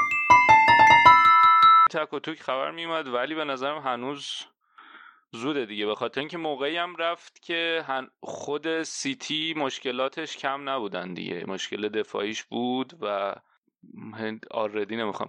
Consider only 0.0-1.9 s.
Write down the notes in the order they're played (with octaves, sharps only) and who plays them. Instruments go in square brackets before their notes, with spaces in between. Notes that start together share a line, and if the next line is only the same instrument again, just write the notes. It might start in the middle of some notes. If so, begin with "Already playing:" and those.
Already playing: [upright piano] D6 [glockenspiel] C7
[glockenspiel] E7
[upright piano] B5 [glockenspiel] C7
[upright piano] A5 [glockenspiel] C7
[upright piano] A#5 [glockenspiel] A6
[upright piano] A5
[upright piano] A#5 [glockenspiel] C7
[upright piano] B5 [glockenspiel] E6
[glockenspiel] E6
E6
E6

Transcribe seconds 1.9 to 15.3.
تک و توک خبر میومد ولی به نظرم هنوز زوده دیگه. به خاطر اینکه موقعی هم رفت که خود سیتی مشکلاتش کم نبودن دیگه. مشکل دفاعیش بود و already نمی‌خوام